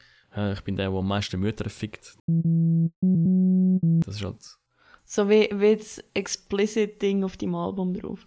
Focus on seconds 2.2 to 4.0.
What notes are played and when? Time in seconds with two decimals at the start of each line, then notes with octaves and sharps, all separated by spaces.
2.28 E3
2.44 E3
3.02 F#3
3.15 E3
3.25 F#3
3.83 E3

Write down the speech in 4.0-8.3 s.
Das ist halt, So wie, wie das Explicit-Ding auf deinem Album drauf.